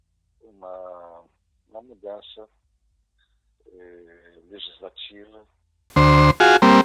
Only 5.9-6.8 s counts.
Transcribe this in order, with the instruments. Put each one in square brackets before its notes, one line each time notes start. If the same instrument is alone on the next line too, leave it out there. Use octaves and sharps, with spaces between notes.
[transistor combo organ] D2 C5
F4 F#4 G#4
G3 A#3 C4